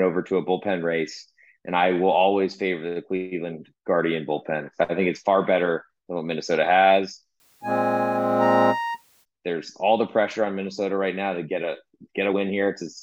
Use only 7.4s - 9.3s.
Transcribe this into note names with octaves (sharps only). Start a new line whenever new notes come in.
A#2 G#3 C4 G#5
A#5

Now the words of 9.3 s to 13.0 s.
There's all the pressure on Minnesota right now to get a get a win here to